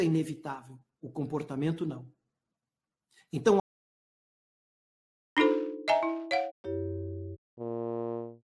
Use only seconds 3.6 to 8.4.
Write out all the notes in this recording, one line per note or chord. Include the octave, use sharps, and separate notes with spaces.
D4 D#4 F4 A4 C5
D#5 E5 G#5 A#5
E4
C#5 F5 F#5
F#2 E4 G4 C#5
A#2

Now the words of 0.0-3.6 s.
inevitável, o comportamento não. Então,